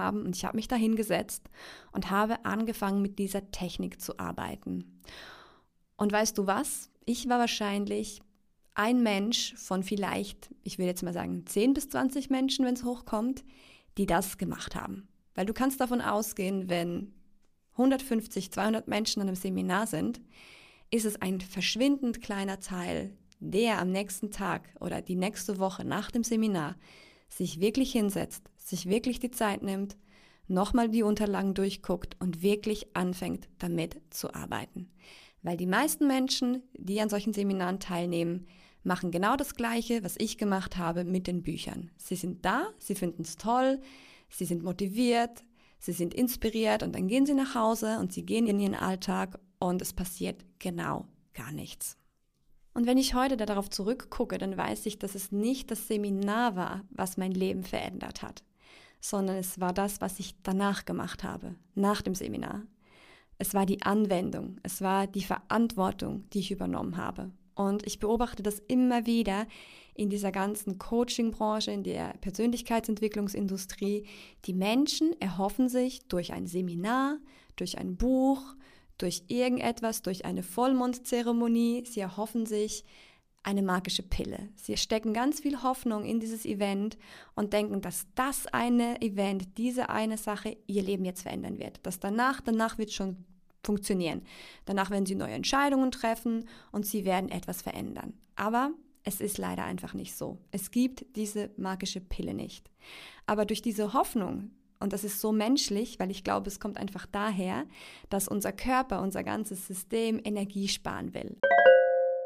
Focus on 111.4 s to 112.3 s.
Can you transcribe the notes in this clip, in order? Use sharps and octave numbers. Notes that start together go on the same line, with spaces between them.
C#5
F5
D5
C5